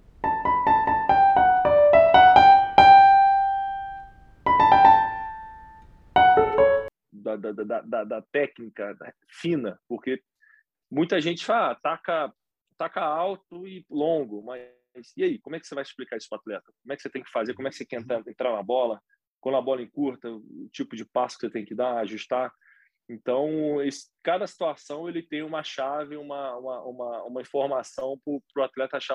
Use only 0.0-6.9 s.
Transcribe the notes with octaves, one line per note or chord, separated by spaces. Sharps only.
A5
B5
A5
A5
G5
F#5
D5
E5
F#5
G5
G5
B5
A5
G5
A5
F#5
A4
C#5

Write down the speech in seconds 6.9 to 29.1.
da, da, da, da técnica fina, porque muita gente fala, ah, taca, taca alto e longo, mas e aí, como é que você vai explicar isso para o atleta? Como é que você tem que fazer? Como é que você quer entrar, entrar na bola? Quando a bola encurta, o tipo de passo que você tem que dar, ajustar. Então, cada situação ele tem uma chave, uma, uma, uma, uma informação para o atleta achar